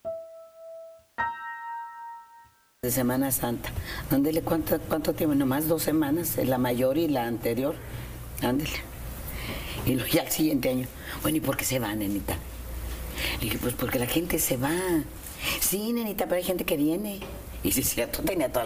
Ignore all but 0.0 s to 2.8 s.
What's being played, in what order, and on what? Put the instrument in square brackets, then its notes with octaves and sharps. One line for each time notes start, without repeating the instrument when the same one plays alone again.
[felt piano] E5
A#5 E6 G6 A#6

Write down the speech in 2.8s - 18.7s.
de Semana Santa. Ándele, ¿cuánto, cuánto tiempo? Nomás dos semanas, la mayor y la anterior. Ándele. Y luego ya el siguiente año. Bueno, ¿y por qué se va, nenita? Le dije, pues porque la gente se va. Sí, nenita, pero hay gente que viene. Y sí, cierto, tenía toda